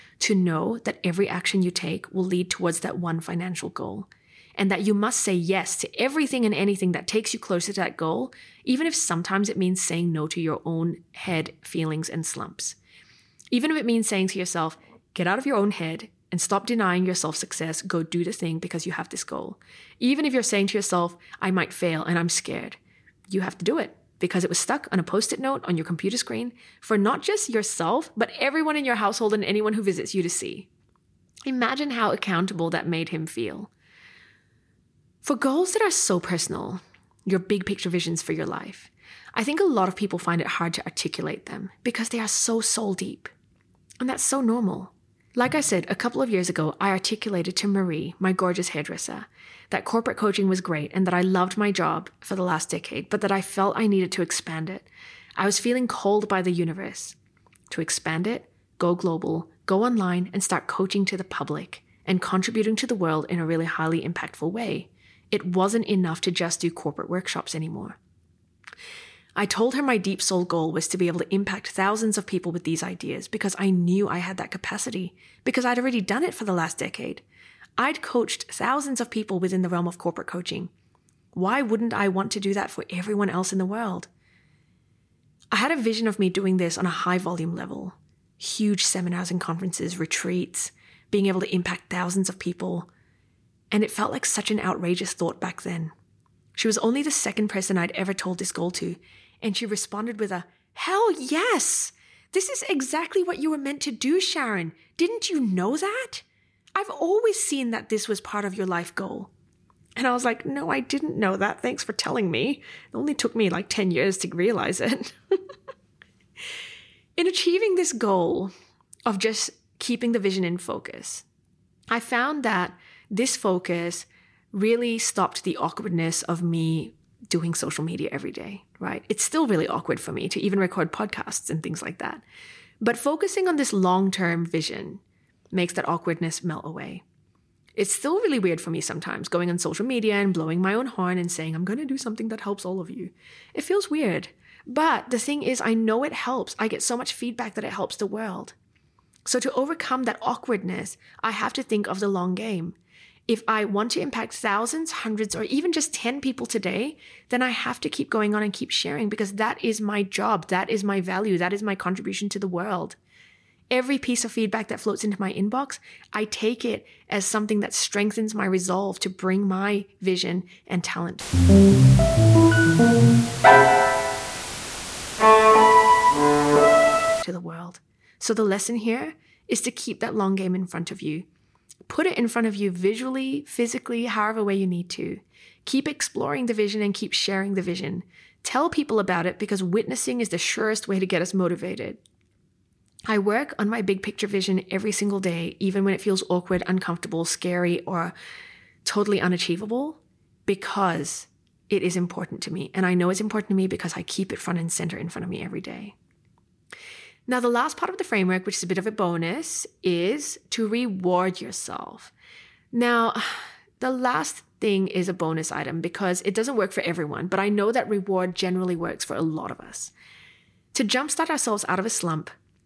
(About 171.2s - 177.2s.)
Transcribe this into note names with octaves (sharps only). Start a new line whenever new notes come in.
F2
G3
C3
A1
E5
A2
E4
F#6
E3
A#3
B2
E5 F#5 G5 A5 B5
A3
B5
D3
E5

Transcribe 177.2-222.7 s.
to the world. So the lesson here is to keep that long game in front of you. Put it in front of you visually, physically, however way you need to. Keep exploring the vision and keep sharing the vision. Tell people about it because witnessing is the surest way to get us motivated. I work on my big picture vision every single day, even when it feels awkward, uncomfortable, scary, or totally unachievable, because it is important to me. And I know it's important to me because I keep it front and center in front of me every day. Now, the last part of the framework, which is a bit of a bonus, is to reward yourself. Now, the last thing is a bonus item because it doesn't work for everyone, but I know that reward generally works for a lot of us. To jumpstart ourselves out of a slump,